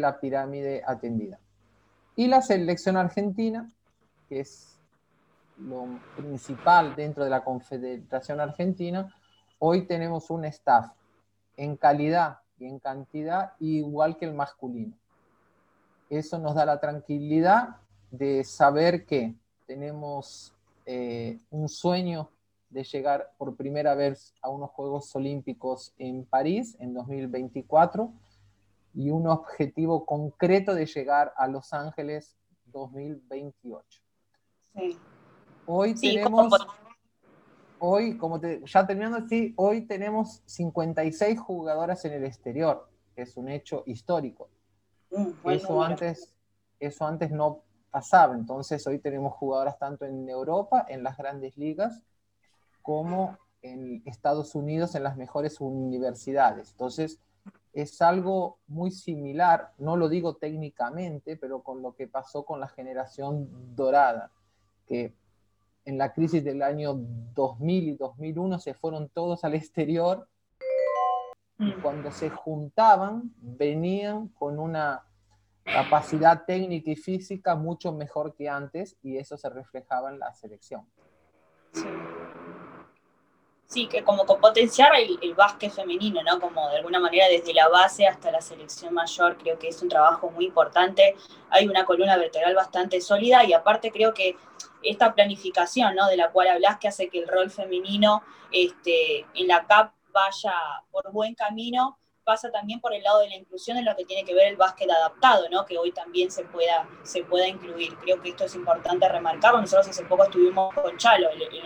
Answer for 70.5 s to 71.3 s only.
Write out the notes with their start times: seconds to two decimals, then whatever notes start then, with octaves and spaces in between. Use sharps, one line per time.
70.61 C5
70.70 D5
70.78 B4
70.87 C6
70.95 F#5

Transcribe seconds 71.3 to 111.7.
y mm. cuando se juntaban venían con una capacidad técnica y física mucho mejor que antes y eso se reflejaba en la selección. Sí sí, que como potenciar el, básquet femenino, ¿no? Como de alguna manera desde la base hasta la selección mayor, creo que es un trabajo muy importante. Hay una columna vertebral bastante sólida y aparte creo que esta planificación, ¿no? De la cual hablas, que hace que el rol femenino este, en la CAP vaya por buen camino, pasa también por el lado de la inclusión en lo que tiene que ver el básquet adaptado, ¿no? que hoy también se pueda, se pueda incluir. Creo que esto es importante remarcarlo. Nosotros hace poco estuvimos con Chalo, el